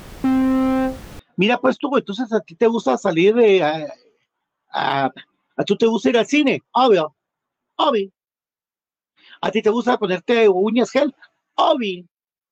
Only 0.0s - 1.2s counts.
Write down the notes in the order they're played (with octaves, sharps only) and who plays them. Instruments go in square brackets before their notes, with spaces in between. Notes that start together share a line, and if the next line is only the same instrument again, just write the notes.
[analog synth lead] C4